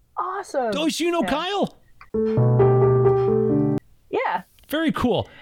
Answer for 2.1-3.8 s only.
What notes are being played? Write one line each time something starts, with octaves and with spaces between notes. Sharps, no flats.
A3
B2
G4
G4
G4
A3
D3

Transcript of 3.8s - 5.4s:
Yeah, Very cool.